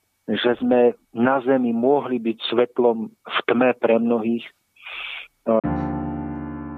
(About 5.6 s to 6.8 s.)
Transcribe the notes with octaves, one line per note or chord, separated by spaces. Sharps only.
D#2 D3 F3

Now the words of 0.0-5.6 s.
že sme na zemi mohli byť svetlom v tme pre mnohých,